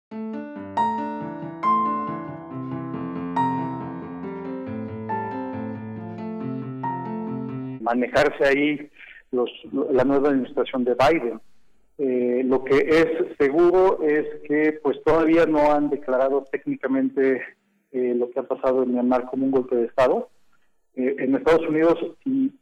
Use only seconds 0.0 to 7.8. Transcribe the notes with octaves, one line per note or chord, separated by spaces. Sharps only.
A3
D4
G2
A3 A#5
D4
E3
E3
A3 C6
D4
E3
E3
C3
E3
F2
F2
C3 A#5
E3
F2
F2
G3
C4
A2
A2
G3 A5
C4
A2
A2
F3
A3
C3
C3
F3 A#5
A3
C3
C3